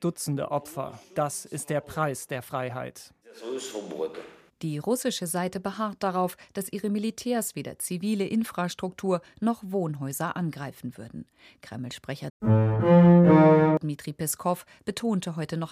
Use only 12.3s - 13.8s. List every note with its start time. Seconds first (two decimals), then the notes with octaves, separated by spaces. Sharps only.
12.43 A2
12.82 F3
13.24 D#3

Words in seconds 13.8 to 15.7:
Dmitri Peskov betonte heute noch